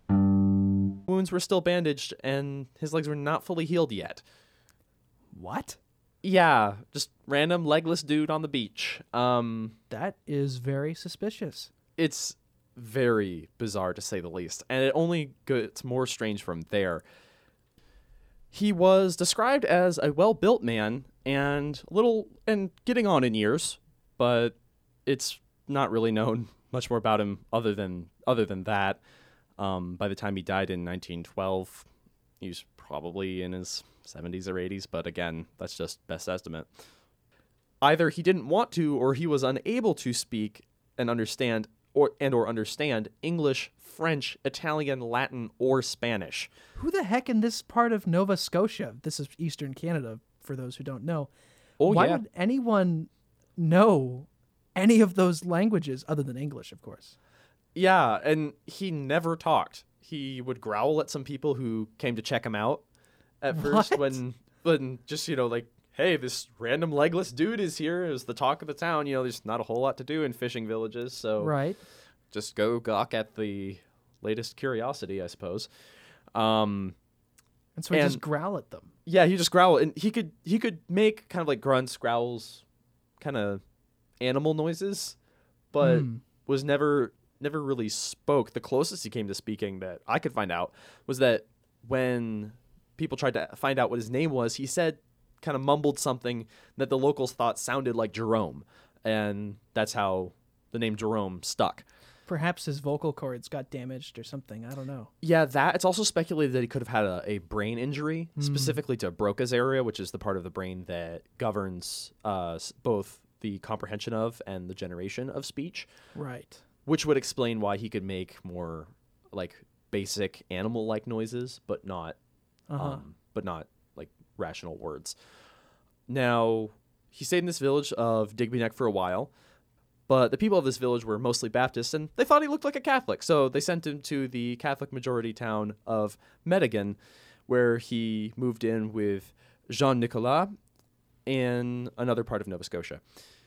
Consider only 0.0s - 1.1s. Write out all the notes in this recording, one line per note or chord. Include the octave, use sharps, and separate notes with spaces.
G2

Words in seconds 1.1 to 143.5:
wounds were still bandaged, and his legs were not fully healed yet. What? Yeah, just random legless dude on the beach. Um, That is very suspicious. it's very bizarre to say the least, and it only gets more strange from there. He was described as a well-built man and little and getting on in years, but it's not really known much more about him other than other than that. Um, by the time he died in 1912, he was probably in his 70s or 80s, but again, that's just best estimate. Either he didn't want to or he was unable to speak and understand or and or understand English, French, Italian, Latin, or Spanish. Who the heck in this part of Nova Scotia? This is Eastern Canada, for those who don't know. Oh Why yeah. would anyone know any of those languages other than English, of course? Yeah, and he never talked. He would growl at some people who came to check him out at first What? when when just, you know, like, hey, this random legless dude is here is the talk of the town. You know, there's not a whole lot to do in fishing villages, so Right. just go gawk at the latest curiosity, I suppose. Um And so he just growl at them. yeah, he just growl and he could he could make kind of like grunts, growls, kind of animal noises, but Hmm. was never never really spoke. The closest he came to speaking that I could find out was that when people tried to find out what his name was, he said kind of mumbled something that the locals thought sounded like Jerome, and that's how the name Jerome stuck. Perhaps his vocal cords got damaged or something. I don't know. Yeah, that it's also speculated that he could have had a, a brain injury, specifically to Broca's area, which is the part of the brain that governs uh, both the comprehension of and the generation of speech, Right. Which would explain why he could make more like basic animal-like noises, but not, Uh-huh. um, but not like rational words. Now, he stayed in this village of Digby Neck for a while, but the people of this village were mostly Baptists, and they thought he looked like a Catholic, so they sent him to the Catholic majority town of Meteghan, where he moved in with Jean Nicolas in another part of Nova Scotia.